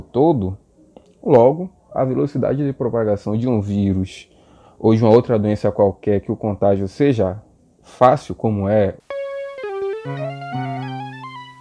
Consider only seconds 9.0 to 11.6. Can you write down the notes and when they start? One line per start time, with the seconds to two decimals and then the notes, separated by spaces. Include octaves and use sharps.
9.10 C#5
9.58 C5
9.63 G#4
9.69 G4
9.82 G4
9.93 A4
10.05 C#3 B4
10.17 D#5
10.24 E5
10.30 F5
10.41 F5
10.53 C3 F#5
10.65 F5
10.77 F#5
10.82 G#5
10.88 G5
11.00 G#5
11.13 A5
11.24 C6
11.36 B5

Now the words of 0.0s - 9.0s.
todo, logo a velocidade de propagação de um vírus ou de uma outra doença qualquer que o contágio seja fácil, como é